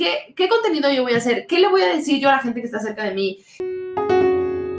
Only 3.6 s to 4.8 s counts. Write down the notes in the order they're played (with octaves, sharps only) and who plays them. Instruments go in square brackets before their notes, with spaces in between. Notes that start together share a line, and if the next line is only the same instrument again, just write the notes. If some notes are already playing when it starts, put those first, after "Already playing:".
Already playing: [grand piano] F#4
G#4
F#4
F#4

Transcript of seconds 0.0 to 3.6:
¿Qué, ¿Qué contenido yo voy a hacer? ¿Qué le voy a decir yo a la gente que está cerca de mí?